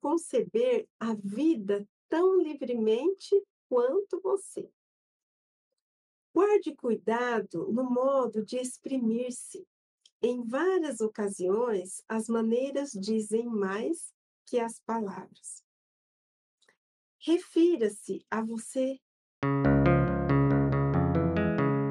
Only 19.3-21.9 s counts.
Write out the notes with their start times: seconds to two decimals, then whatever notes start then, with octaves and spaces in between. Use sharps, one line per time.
19.43 C#3
19.65 C#2
19.86 F3
20.08 C#2
20.29 C#3
20.51 C#2
20.72 C#3
20.94 F2
21.15 E3
21.37 G#3
21.58 C#3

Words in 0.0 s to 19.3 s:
conceber a vida tão livremente quanto você. Guarde cuidado no modo de exprimir-se. Em várias ocasiões, as maneiras dizem mais que as palavras. Refira-se a você